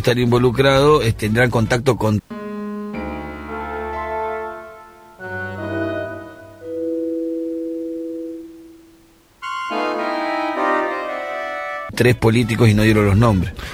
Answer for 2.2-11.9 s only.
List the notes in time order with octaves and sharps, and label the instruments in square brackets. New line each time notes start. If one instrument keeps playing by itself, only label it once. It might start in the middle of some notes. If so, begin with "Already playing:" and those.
[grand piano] G#3
D2 D#4 D7
[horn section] A3 F4 A4
[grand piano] E5 C6
[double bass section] G2 [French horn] F#3 [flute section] F#6
[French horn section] D#2 E4 [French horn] D#5
[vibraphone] E4 F4 B4
[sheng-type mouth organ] C6 C#6 F6 F#6
A3 B3 D#4 F4 F5 G#5
D#4 E4 E5 G5 G#5 A#5
C4 D#4 F4 G4 D5 A#5
C5 D#5
D5 E5 F#5